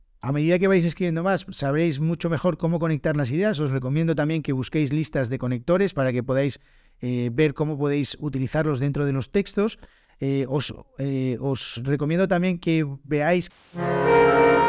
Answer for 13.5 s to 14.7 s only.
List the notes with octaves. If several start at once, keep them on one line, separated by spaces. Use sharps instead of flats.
D2 C#3 F3
A#4
A4
A#4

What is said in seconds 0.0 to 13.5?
a medida que vais escribiendo más, sabréis mucho mejor cómo conectar las ideas. Os recomiendo también que busquéis listas de conectores para que podáis eh, ver cómo podéis utilizarlos dentro de los textos. Eh, eh, os, recomiendo también que veáis